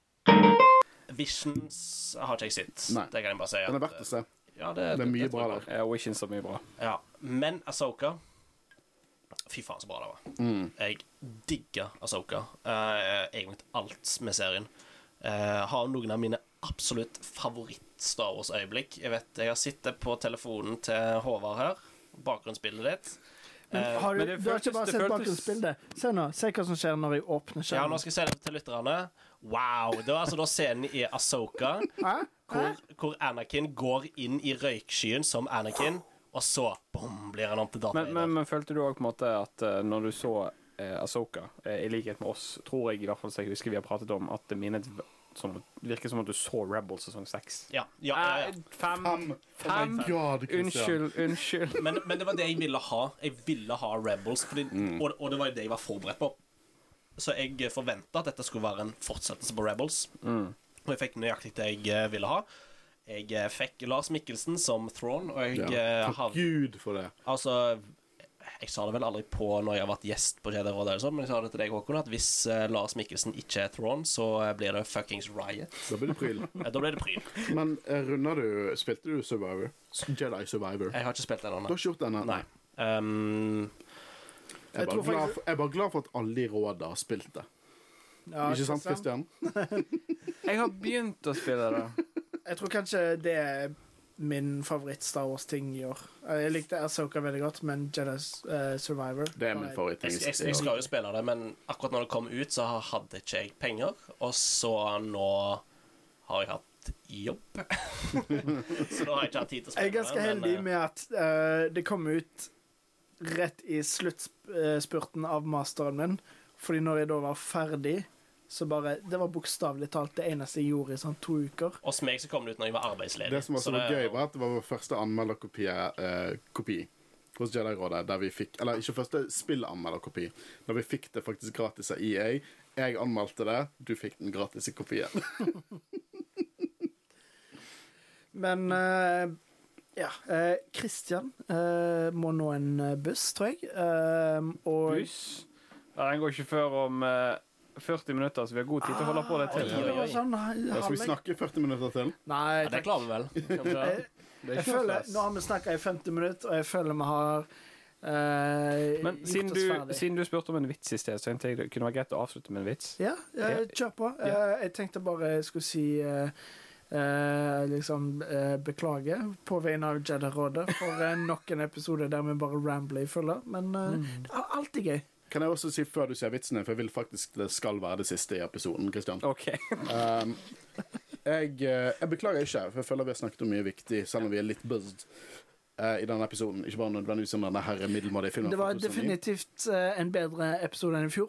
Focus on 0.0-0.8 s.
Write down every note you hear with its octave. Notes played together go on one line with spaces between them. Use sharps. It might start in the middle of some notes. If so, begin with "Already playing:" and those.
G2 D#3 A3 A#4
A#4
C5